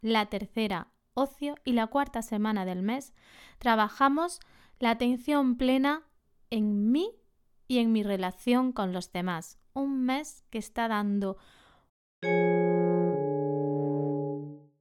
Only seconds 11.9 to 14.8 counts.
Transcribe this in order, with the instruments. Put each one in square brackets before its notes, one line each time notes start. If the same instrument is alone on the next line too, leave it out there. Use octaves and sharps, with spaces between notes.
[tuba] F3 [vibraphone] G#4 C#5 G#5
[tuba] D3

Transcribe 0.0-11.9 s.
La tercera, ocio. Y la cuarta semana del mes, trabajamos la atención plena en mí y en mi relación con los demás un mes que está dando